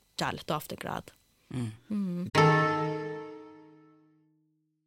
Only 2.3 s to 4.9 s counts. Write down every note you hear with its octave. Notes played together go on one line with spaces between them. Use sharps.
D#3 A4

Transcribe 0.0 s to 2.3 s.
tjallet aftergrad. Mm. Mm.